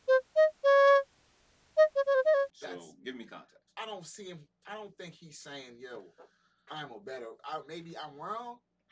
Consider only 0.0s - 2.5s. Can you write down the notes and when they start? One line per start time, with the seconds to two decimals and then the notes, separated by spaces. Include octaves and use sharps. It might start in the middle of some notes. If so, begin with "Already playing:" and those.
0.08 C5
0.36 D#5
0.64 C#5
1.77 D#5
1.96 C#5
2.06 C#5
2.15 C5
2.25 D#5
2.34 C#5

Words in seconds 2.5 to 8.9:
So That's- give me context. I don't see him. I don't think he's saying, "Yo, I'm a better." I, maybe I'm wrong,